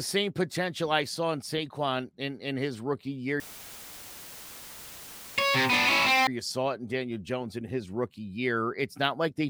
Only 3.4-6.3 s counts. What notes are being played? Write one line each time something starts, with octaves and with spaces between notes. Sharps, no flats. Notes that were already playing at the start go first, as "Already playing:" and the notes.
C#5
C3
B3 D4
C#4 E4
C4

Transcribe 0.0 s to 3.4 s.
same potential I saw in Saquon in, in his rookie year.